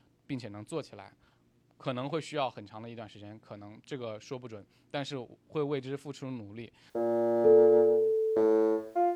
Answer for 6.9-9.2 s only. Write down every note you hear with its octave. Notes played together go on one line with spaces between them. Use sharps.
A#2
A4
A2
F4